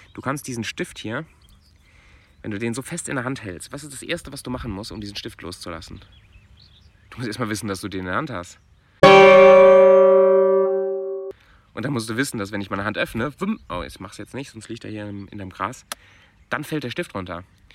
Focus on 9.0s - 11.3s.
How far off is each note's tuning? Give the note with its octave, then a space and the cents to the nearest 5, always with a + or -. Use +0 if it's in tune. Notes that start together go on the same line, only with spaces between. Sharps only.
G3 -20 C#5 +0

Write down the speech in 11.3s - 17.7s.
Und dann musst du wissen, dass wenn ich meine Hand öffne, oh, ich mach's jetzt nicht, sonst liegt er hier in, in dem Gras, dann fällt der Stift runter.